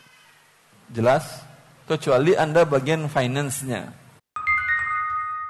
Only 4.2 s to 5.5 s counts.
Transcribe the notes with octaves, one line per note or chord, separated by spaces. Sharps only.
D#6
C7
F#6
A#6
D#6